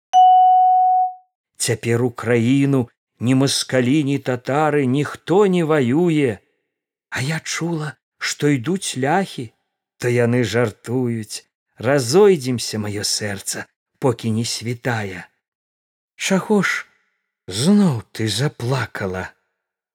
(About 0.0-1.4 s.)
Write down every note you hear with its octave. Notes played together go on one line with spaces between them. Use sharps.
F#5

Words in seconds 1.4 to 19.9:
Цяпер у краіну ні маскалі ні татары ніхто не ваюе. А я чула што ідуць ляхі то яны жартуюць. Разойдземся маё сэрца покі не святая. Чаго ж зноў ты заплакала.